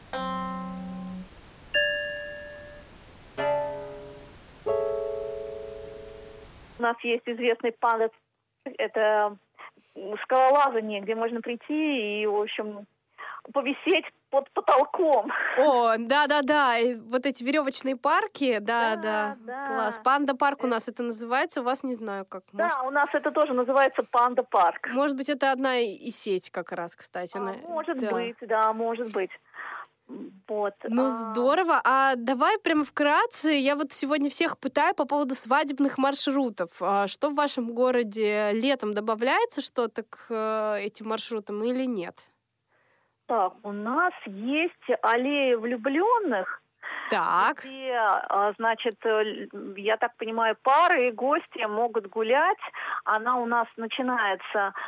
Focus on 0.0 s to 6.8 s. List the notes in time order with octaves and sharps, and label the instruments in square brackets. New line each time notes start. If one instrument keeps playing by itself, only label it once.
[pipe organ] F#3 [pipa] C4
[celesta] D5 G#6 A6 F7
[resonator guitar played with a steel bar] C#3 G#4 D5 E5 A5
[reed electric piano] G#4 A4 C#5 E5